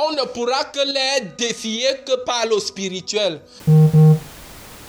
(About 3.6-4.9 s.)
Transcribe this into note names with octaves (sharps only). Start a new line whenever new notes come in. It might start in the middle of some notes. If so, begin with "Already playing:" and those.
D#3
D#3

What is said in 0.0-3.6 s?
on ne pourra que les défier que par le spirituel.